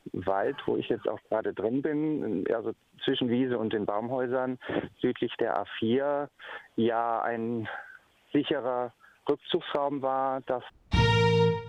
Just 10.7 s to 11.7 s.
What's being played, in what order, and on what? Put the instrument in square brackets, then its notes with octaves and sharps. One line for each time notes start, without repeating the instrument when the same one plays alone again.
[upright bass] A2 E3 [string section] A#4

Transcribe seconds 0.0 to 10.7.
Wald, wo ich jetzt auch gerade drin bin, also zwischen Wiese und den Baumhäusern südlich der A4, ja ein sicherer Rückzugsraum war, dass